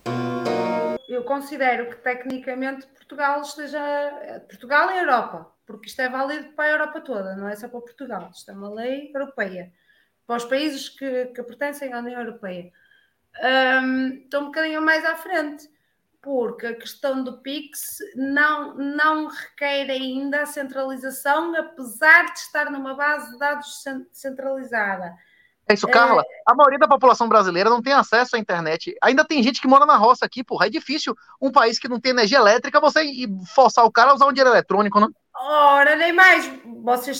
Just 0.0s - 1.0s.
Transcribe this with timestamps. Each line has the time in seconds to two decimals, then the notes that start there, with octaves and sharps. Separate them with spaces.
0.06 B2 F4
0.45 F#3 A#3 D#4